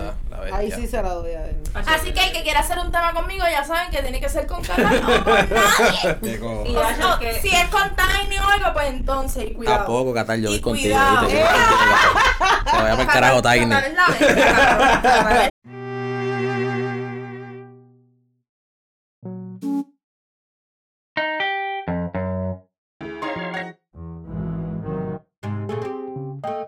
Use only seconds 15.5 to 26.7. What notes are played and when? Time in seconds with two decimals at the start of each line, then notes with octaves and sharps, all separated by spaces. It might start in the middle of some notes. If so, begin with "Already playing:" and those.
15.69 B2 G4
19.23 A#2 F#3
19.62 F#3 A3 C#4
21.17 D#4
21.40 G4
21.88 F2
22.15 F#2
23.01 D2 E4 G#4
23.22 C4 D#4 C#5 F5 C6
23.36 F3 F#4
23.54 F#5 A#6
23.95 E2
24.27 G#1 F2 G#2 B2 E3 G#3
24.81 A1 C3 D#3 F#3
25.43 G#2 C3
25.69 A#2 C#3 A3 G#4
25.82 C4 G4
26.16 C#3
26.44 A3 A#3 D#5 G5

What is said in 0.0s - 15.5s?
La. Ahí sí se la doy a él. Así que el que quiera hacer un tema conmigo ya saben que tiene que ser con Catal o con nadie. Y O ya sea, yo que- si es con Tiny o algo, pues entonces, y cuidado. A poco, Catal, yo voy Y contigo. cuidado. Se vaya para el carajo, Tiny. Es la.